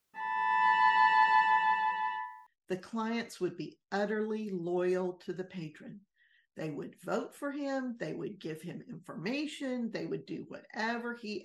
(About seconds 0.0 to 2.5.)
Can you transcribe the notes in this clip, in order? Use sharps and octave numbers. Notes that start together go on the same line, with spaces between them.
A5 B5